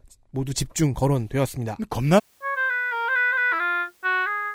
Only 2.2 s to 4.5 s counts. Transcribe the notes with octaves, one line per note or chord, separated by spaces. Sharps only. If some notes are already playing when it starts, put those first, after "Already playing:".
C#5
C5
B4
A#4
C5
B4
C5
B4
E4
F4
F#4
G#4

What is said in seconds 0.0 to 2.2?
모두 집중 거론되었습니다. 겁나